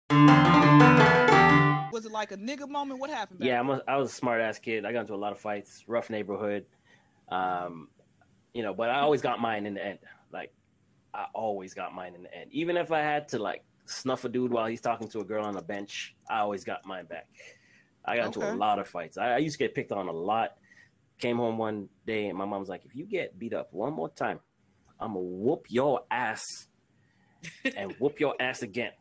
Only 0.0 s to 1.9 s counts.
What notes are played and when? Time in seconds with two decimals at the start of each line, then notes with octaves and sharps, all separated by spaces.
0.10 D3
0.28 E2 C4
0.45 F3
0.54 D4
0.62 D3
0.80 E2 B3
0.97 E2 A3
1.06 B3
1.15 E2
1.28 A4
1.32 E2 G4
1.49 D3